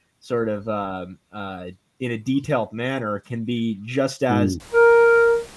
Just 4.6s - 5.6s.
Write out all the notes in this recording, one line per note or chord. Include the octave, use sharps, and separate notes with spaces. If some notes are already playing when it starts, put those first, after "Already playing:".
A#4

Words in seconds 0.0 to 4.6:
sort of um, uh, in a detailed manner can be just as, mm.